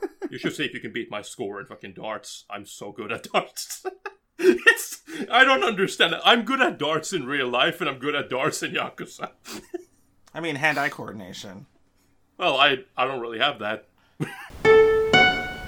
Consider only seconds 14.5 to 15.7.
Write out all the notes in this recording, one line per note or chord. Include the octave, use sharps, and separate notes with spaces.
A4
F#5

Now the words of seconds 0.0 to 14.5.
You should see if you can beat my score in fucking darts. I'm so good at darts. it's, I don't understand. I'm good at darts in real life, and I'm good at darts in Yakuza. I mean, hand-eye coordination. Well, I I don't really have that.